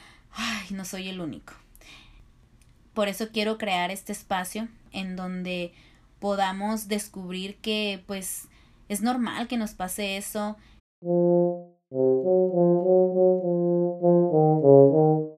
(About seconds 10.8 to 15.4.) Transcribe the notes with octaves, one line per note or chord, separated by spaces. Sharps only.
F3
C3
F#3
F3
F#3
F#3
F3
F3
D#3
C#3
D#3